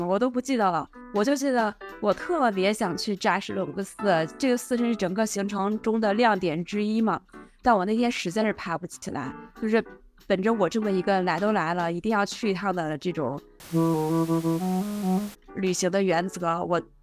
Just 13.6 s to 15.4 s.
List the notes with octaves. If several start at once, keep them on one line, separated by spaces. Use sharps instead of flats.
E3
D#3
E3
E3
E3
F#3
G#3
F#3
G#3